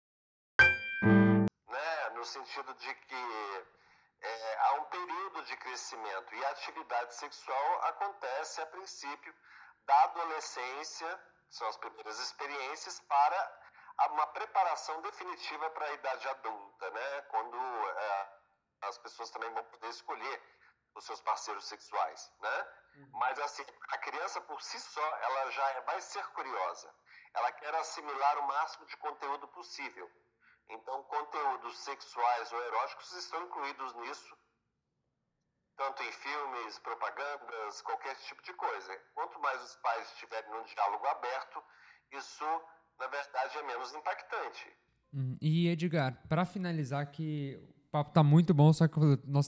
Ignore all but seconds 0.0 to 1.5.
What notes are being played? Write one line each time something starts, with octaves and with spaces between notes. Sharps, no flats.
G6 D7
A2 G3